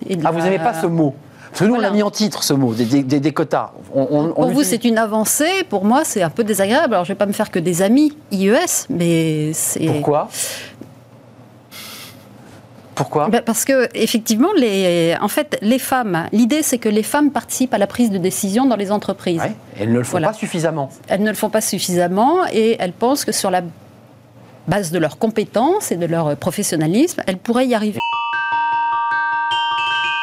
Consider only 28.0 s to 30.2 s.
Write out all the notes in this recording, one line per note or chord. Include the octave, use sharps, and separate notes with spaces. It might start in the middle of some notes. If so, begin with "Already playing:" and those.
Already playing: A#5 E7 F#7
D6
G6
A#5
A#5
D6
G6
A#5
A#5 F7 G7
D6
E7 F#7
G7
G6 F#7
D#7 F7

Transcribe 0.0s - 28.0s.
ah, vous n'aimez pas ce mot parce que nous, on l'a mis en titre, ce mot, des, quotas. pour vous, c'est une avancée. Pour moi, c'est un peu désagréable. Alors, je ne vais pas me faire que des amis IES, mais c'est... Pourquoi? Pourquoi ben, Parce que effectivement, les, en fait, les femmes. L'idée, c'est que les femmes participent à la prise de décision dans les entreprises. elles ne le font pas suffisamment. Elles ne le font pas suffisamment, et elles pensent que sur la base de leurs compétences et de leur professionnalisme, elles pourraient y arriver.